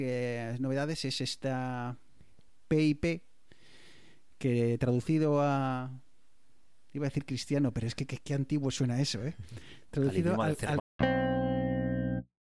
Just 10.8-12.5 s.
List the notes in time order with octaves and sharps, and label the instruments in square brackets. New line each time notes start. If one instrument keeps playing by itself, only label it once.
[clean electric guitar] B1 C4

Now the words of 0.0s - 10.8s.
eh, novedades, es esta PIP, que traducido a... Iba a decir cristiano, pero es que qué, antiguo suena eso, ¿eh? Traducido al, al